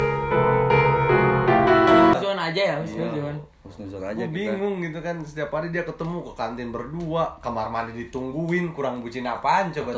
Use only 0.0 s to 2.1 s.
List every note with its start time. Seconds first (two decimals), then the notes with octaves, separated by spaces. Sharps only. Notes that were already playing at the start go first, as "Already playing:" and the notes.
Already playing: C#2 G#4 A#4
0.31 C3 F3 G#3 A4 B4
0.70 C#2 G#4 A#4
1.09 C3 F3 G#3 F#4 G#4
1.48 A2 F4 G4
1.67 E4 F#4
1.87 F#3 E4
1.91 A#3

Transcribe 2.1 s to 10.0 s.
Husnuzon aja ya Kurs nuzon aja Gue kita. bingung gitu kan setiap hari dia ketemu ke kantin berdua, kamar mandi ditungguin, kurang bucin apaan coba tuh.